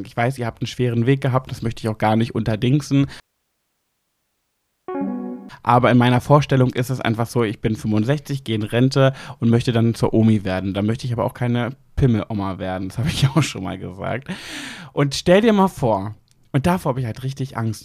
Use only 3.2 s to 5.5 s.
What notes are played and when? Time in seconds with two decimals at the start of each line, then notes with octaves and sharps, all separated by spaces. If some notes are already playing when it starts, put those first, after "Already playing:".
4.88 F#4
4.95 C#4
5.01 G3
5.07 B3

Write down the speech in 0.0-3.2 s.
Ich weiß, ihr habt einen schweren Weg gehabt, das möchte ich auch gar nicht unterdingsen,